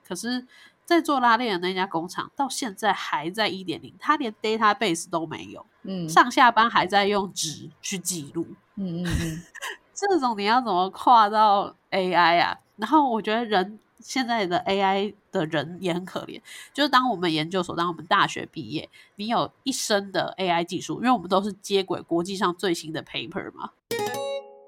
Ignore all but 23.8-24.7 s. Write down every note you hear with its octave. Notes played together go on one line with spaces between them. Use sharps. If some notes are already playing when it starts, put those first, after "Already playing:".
A#4
G#4
B3
C#5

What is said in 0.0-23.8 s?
可是，在做拉链的那家工厂，到现在还在一点零，它连 database 都没有，嗯上下班还在用纸去记录。嗯嗯嗯，这种你要怎么跨到 AI 啊？然后我觉得人现在的 AI 的人也很可怜，就是当我们研究所，当我们大学毕业，你有一身的 AI 技术，因为我们都是接轨国际上最新的 paper 嘛。